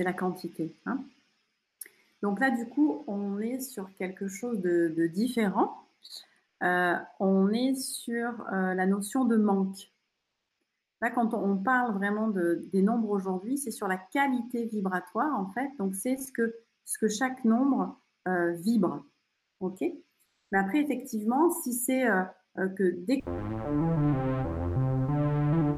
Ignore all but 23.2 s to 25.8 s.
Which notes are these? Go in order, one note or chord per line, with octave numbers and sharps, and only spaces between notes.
F2
G#2
A2
D3
E3
D3
C3
E2
F2
C3
D3
E3
D3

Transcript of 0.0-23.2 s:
la quantité. hein. Donc là, du coup, on est sur quelque chose de, de différent. Euh, on est sur euh, la notion de manque. Là, quand on, on parle vraiment de, des nombres aujourd'hui, c'est sur la qualité vibratoire, en fait. Donc, c'est ce que, ce que chaque nombre euh, vibre. OK Mais après, effectivement, si c'est que dès